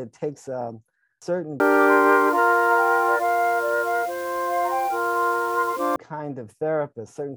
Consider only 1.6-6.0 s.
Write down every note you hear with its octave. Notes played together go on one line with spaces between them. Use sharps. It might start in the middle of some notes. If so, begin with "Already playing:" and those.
Already playing: D4 G4 A#4
F6
D6
C6
F4 A#4 A#5
F5
G5
D5
F4 A#4 F5
D5
F5
F4 C5
F5
A#5
G5
F4 A#4 F6
C6
A#5
C6
C6
D4 F4 C5 D6